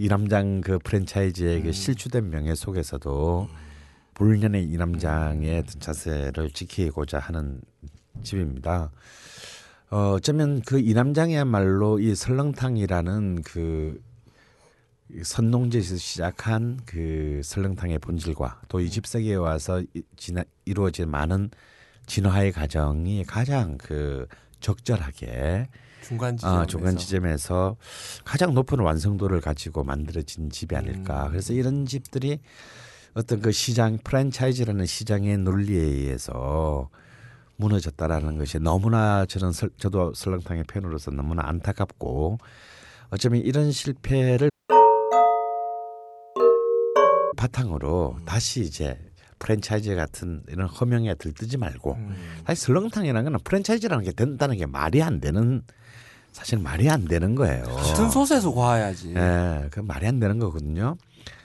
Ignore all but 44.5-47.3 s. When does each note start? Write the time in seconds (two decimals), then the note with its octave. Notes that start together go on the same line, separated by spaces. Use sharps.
44.70 A4 C#5 A#5 D6
45.11 F5 D#6
46.36 G4 A#4
46.96 G#4 C#5 D5 C6 C#6